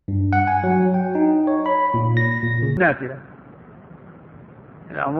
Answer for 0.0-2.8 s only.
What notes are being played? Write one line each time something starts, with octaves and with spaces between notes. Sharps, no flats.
G2
F#5
G#5
F#3
G5
D#4
C#5
B5
A#2
A#6
A#2
C#3